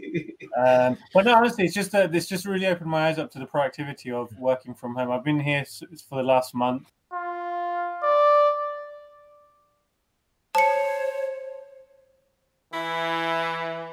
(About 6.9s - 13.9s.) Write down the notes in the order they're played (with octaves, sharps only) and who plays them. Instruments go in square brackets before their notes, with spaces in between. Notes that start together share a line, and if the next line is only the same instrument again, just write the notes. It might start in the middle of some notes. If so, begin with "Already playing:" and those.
[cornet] F4
D5
[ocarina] C5 [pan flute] C#5 [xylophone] A5 C#7
[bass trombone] E3 [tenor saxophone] E4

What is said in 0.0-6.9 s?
Um, but no, honestly, it's just uh, this just really opened my eyes up to the productivity of working from home. I've been here for the last month,